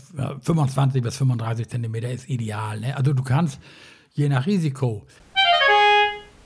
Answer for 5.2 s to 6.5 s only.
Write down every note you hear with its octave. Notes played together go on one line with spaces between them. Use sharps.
G5
F5
D#5
C#5
G#4